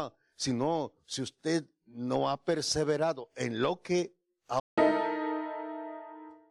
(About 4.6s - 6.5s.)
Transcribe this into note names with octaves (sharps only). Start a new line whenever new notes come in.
D#4 E4 A4 A#4 D#5